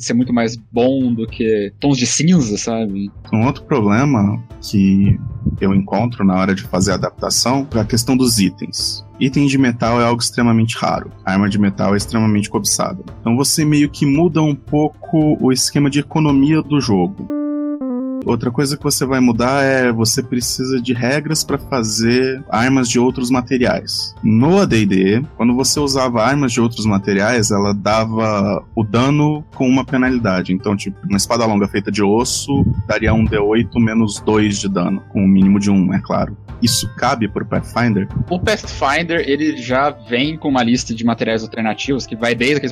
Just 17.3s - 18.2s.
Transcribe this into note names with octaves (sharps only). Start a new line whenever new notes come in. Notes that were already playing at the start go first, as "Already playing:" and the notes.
Already playing: D4
C4
B3
C4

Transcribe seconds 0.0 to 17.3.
ser muito mais bom do que tons de cinza, sabe? Um outro problema que eu encontro na hora de fazer a adaptação é a questão dos itens. Item de metal é algo extremamente raro. A arma de metal é extremamente cobiçada. Então você meio que muda um pouco o esquema de economia do jogo.